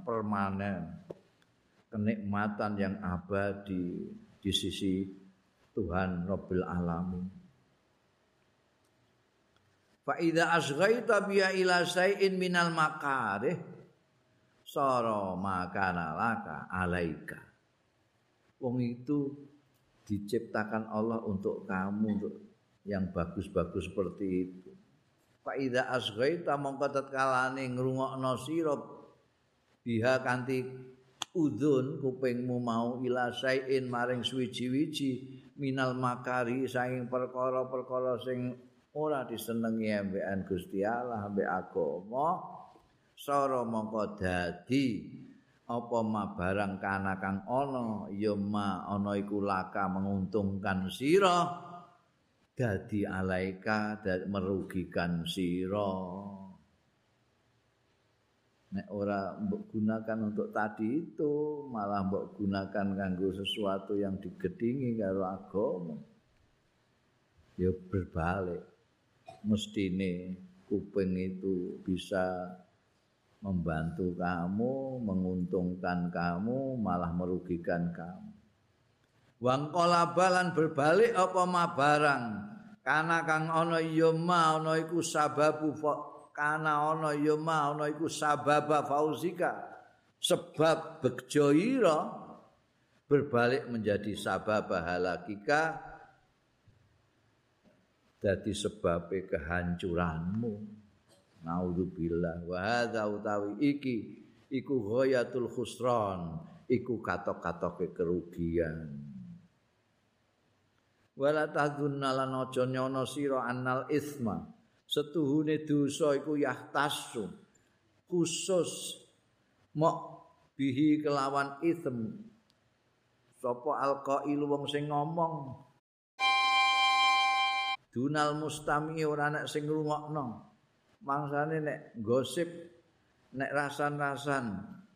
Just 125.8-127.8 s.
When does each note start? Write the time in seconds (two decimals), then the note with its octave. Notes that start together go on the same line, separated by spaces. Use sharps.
126.20 G5 C6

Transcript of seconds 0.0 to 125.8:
permanen. Kenikmatan yang abadi di sisi Tuhan Rabbil Alamin. Fa idza asghaita biya ila sayin minal makarih sara makana laka alaika. Wong itu diciptakan Allah untuk kamu untuk yang bagus-bagus seperti itu. fa idza asghaita mongko tatkalane ngrungokno sira biha kanthi udhun kupingmu mau ila sain maring suwiji-wiji minal makari saing perkara-perkara sing ora disenengi ambekan Gusti Allah ambek agama sara mongko dadi apa ma barang kana kang ana ya ma ana iku laka menguntungkan sira dadi alaika dan merugikan sira. Nek ora mbok gunakan untuk tadi itu malah mbok gunakan kanggo sesuatu yang digedingi karo agama ya berbalik mestine kuping itu bisa membantu kamu menguntungkan kamu malah merugikan kamu. Wang kolabalan berbalik apa ma barang kana kang ana ya ma iku sababu kana ana ya ma ana iku sababa fauzika. Sebab bejo berbalik menjadi sabab halakika dadi sebab kehancuranmu. Naudzubillah wa hadza utawi iki iku ghayatul khusran iku katok-katoke kerugian. Wala tadzunna lan aja nyono sira annal isma setuhune dosa iku yahtasu khusus mok bihi kelawan ism sapa alqail wong sing ngomong